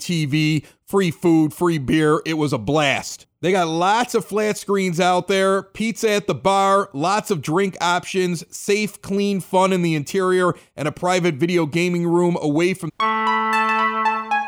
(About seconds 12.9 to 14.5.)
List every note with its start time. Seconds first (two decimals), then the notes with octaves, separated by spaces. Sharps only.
13.00 A3 C#6
13.27 B5
13.53 A5
13.69 A5
13.79 B5
14.05 A5
14.31 G#5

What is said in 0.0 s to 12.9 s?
TV, free food, free beer. It was a blast. They got lots of flat screens out there, pizza at the bar, lots of drink options, safe, clean fun in the interior, and a private video gaming room away from